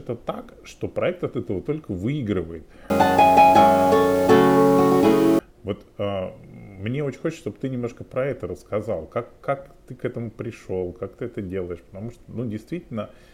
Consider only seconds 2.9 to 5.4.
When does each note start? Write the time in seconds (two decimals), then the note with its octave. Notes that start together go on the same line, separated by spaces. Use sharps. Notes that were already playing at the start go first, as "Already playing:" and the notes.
Already playing: F#2 D#3 G#3 C#4
3.00 F#5 A5
3.18 E5 G#5
3.37 E5 G#5
3.55 F#2 D#3 G#3 C#4 E5 G#5
3.92 A4 C#5
4.29 C#3 F#3 A3 C#4 F#4 A4
4.78 F#4
4.91 F#4
5.03 C#3 F#3 A3 C#4 E4 G#4